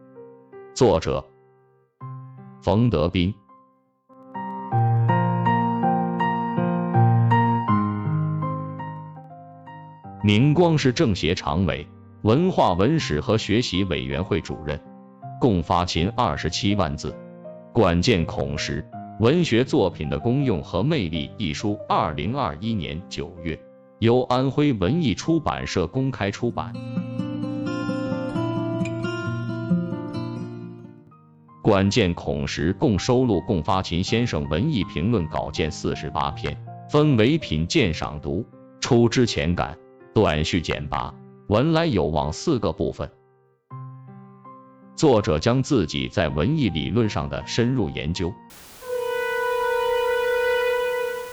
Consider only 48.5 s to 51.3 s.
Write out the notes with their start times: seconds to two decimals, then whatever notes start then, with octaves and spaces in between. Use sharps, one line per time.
48.82 A#4 B4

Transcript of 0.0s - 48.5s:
作者：冯德斌。明光是政协常委、文化文史和学习委员会主任。共发勤二十七万字，管见孔时文学作品的功用和魅力一书，二零二一年九月。由安徽文艺出版社公开出版。管见孔时共收录共发勤先生文艺评论稿件四十八篇，分为品鉴赏读、出之前感、短序简拔、文来有往四个部分。作者将自己在文艺理论上的深入研究、